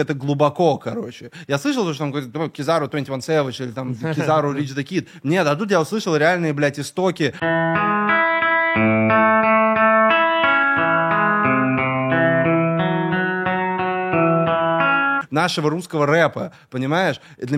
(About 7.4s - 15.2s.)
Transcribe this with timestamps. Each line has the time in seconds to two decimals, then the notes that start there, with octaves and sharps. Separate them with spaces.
7.42 E3
7.75 G#3
8.09 E4
8.42 E4
8.76 A2
9.10 A3
9.43 A3
9.76 A3
10.10 E4
10.44 C#4
10.78 E3
11.11 G#3
11.45 C3
11.78 C3
12.12 E3
12.45 E3
12.79 F#3
13.12 F#3
13.46 F#3
13.79 F#3
14.13 E3
14.47 E3
14.80 C#4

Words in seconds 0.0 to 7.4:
это глубоко, короче. Я слышал, что он говорит, ну, Кизару 21 Savage или там Кизару Rich the Kid. Нет, а тут я услышал реальные, блядь, истоки